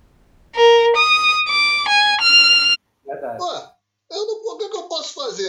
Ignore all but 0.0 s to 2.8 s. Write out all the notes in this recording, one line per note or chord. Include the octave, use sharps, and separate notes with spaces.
A#4
D#6
D6
G#5
F6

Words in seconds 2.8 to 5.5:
Verdade. Pô, eu não, o que, que eu posso fazer?